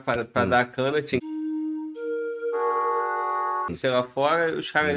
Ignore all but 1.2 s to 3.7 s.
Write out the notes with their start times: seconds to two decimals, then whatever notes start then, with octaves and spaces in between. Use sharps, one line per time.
1.21 D#4
1.95 A#4
2.52 D4 F#4 G#4